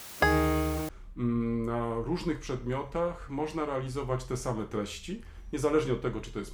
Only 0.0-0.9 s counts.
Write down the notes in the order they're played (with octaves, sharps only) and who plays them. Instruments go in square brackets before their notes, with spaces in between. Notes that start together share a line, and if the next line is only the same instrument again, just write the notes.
[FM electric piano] D2 [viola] D#3 [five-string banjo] G#4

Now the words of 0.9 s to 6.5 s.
mm, na różnych przedmiotach można realizować te same treści, niezależnie od tego, czy to jest